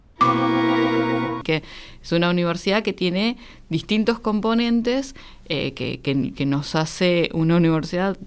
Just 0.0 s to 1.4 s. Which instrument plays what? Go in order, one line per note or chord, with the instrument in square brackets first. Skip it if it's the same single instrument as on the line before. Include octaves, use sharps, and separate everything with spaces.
[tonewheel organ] B2 A#3 C4 [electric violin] E4 A#4 [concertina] B4 C#6 [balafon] D6